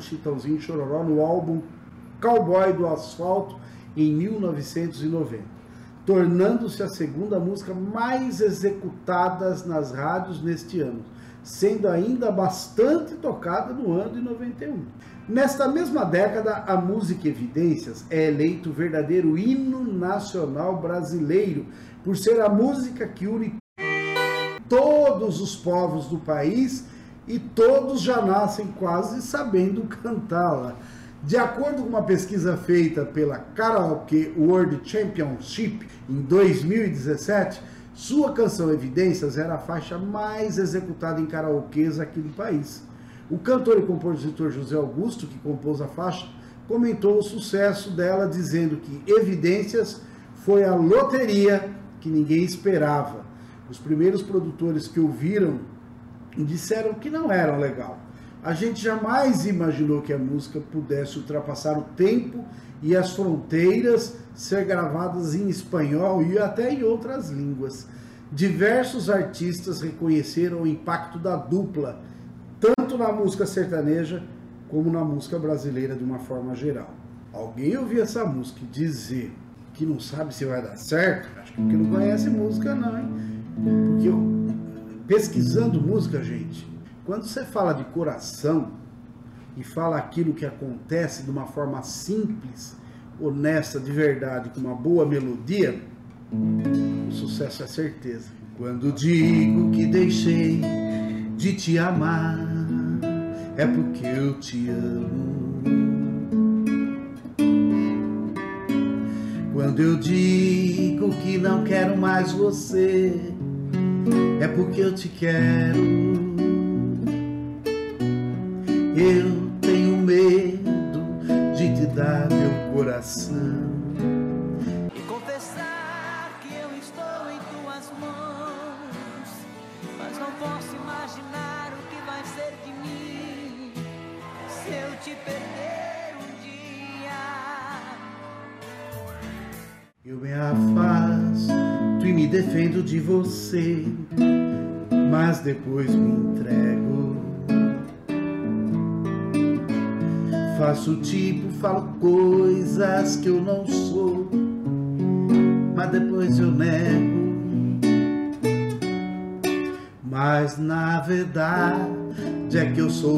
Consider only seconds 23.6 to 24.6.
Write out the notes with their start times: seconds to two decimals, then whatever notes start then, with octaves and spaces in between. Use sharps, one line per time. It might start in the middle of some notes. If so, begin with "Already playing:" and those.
23.78 D#3 G4
24.16 B4